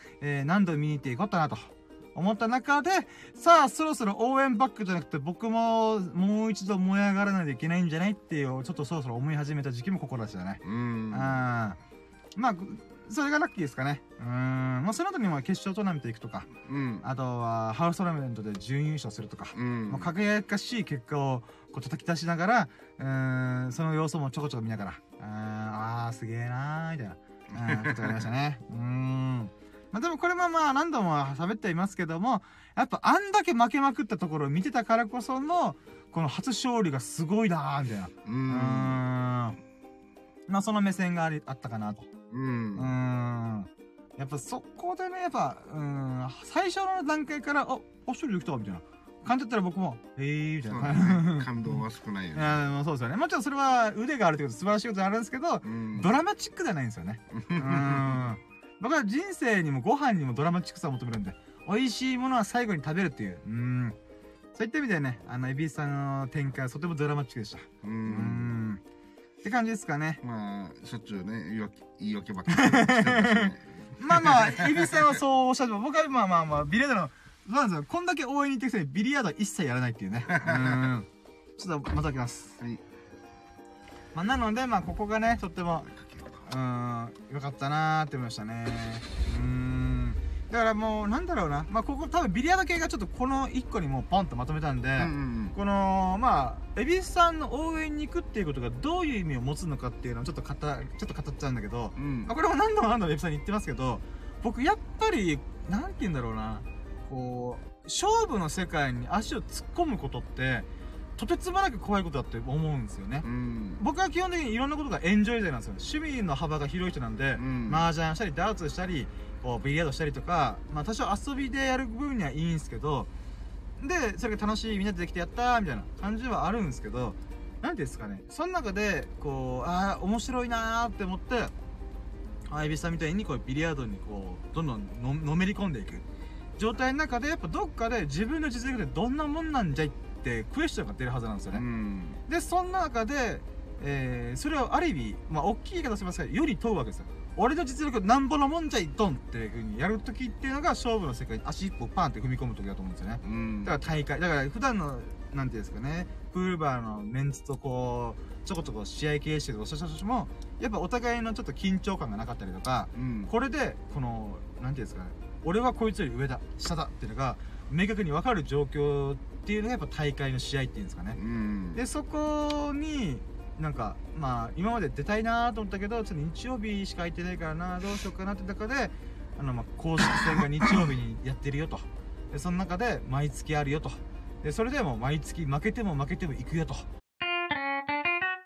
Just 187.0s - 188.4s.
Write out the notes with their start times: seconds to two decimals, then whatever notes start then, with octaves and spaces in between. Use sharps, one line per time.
187.22 F4
187.51 D4
187.55 C#4
187.89 D4
188.05 F4
188.22 F#4